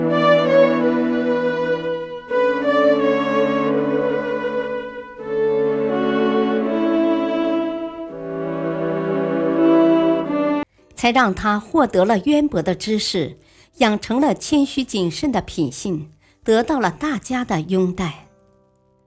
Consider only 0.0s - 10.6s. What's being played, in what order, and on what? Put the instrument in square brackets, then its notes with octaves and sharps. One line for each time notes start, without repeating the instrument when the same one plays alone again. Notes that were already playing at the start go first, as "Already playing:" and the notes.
Already playing: [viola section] E3 B3 D4
D5
C#5
B4
D3 A3 C#4 B4
D5
C#5
B4
D3 A3 C#4 A4
F#4
E4
E3 G3 C#4
E4
D4